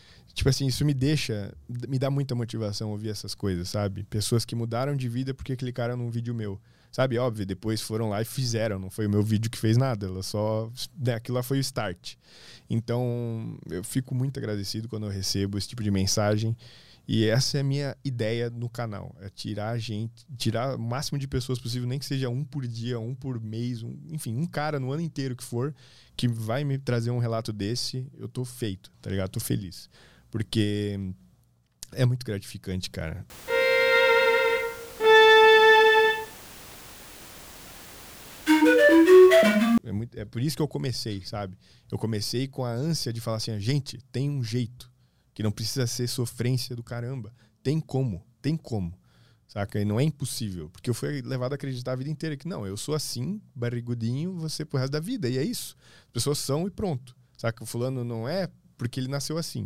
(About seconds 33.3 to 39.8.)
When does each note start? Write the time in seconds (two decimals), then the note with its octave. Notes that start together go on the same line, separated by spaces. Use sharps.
33.50 A#4 C5
35.01 A4 A5
38.47 D#4
38.65 B4
38.78 D5
38.90 E4
39.06 F#4
39.31 E5
39.44 G#3
39.60 A#3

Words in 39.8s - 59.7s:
É, muito- é por isso que eu comecei, sabe? Eu comecei com a ânsia de falar assim, gente, tem um jeito. Que não precisa ser sofrência do caramba. Tem como, tem como. Saca? E não é impossível, porque eu fui levado a acreditar a vida inteira que não, eu sou assim, barrigudinho, você pro resto da vida, e é isso. As pessoas são e pronto, saca? O fulano não é porque ele nasceu assim.